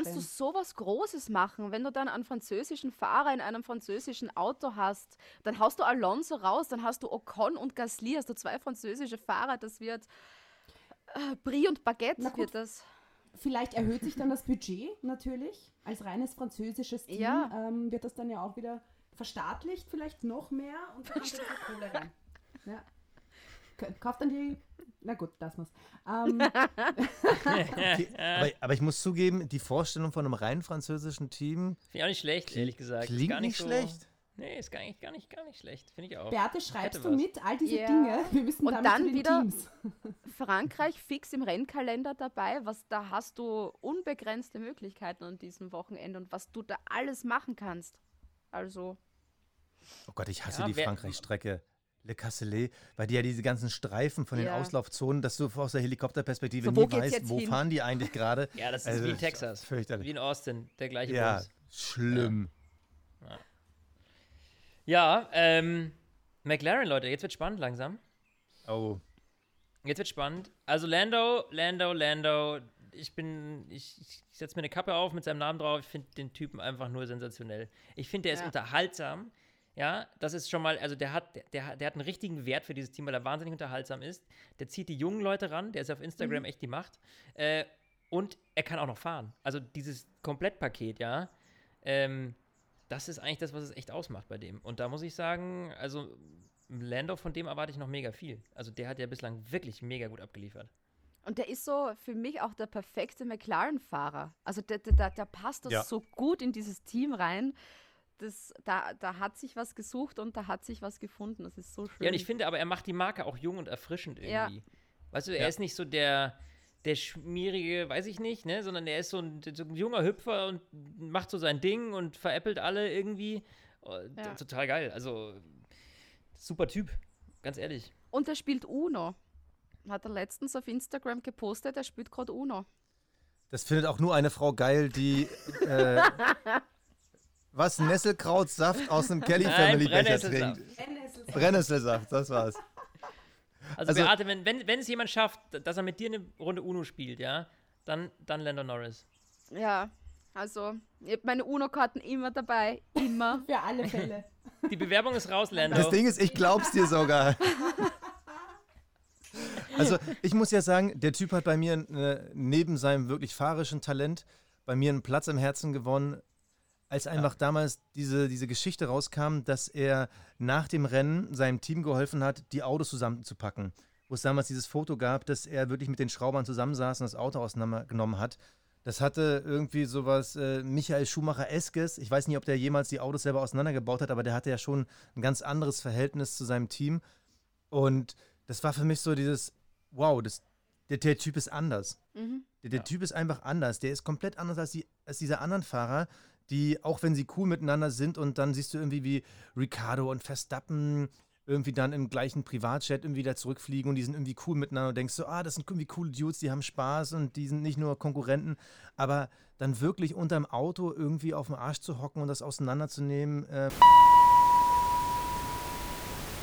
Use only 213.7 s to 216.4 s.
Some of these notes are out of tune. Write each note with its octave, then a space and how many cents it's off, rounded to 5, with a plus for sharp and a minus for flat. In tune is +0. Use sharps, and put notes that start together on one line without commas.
B5 -25